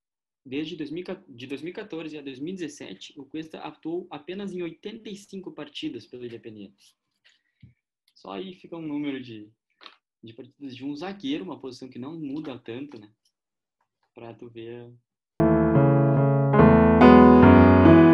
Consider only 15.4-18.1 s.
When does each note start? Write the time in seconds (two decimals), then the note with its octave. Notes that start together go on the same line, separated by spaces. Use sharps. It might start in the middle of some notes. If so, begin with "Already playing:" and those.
Already playing: D#2 E3 A3
15.75 C#3
16.17 C#3
16.53 G#3
16.59 E2 A3
17.01 F#3 G#3 B3
17.42 F#2
17.85 E3